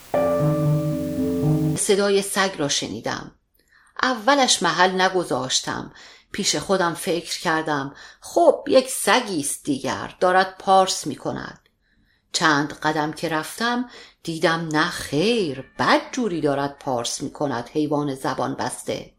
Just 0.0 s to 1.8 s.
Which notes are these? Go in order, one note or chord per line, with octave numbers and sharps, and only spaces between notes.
F2 D5
D#3
D#3
F2
F2
D#3